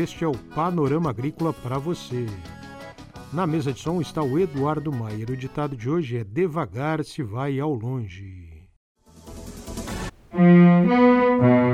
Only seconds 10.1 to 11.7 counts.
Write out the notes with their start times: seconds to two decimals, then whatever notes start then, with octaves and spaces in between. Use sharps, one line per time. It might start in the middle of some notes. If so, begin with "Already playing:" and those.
10.34 F3
10.88 B3
11.41 B2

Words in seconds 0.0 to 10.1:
este é o Panorama Agrícola para você. Na mesa de som está o Eduardo Maier. O ditado de hoje é Devagar se vai ao longe.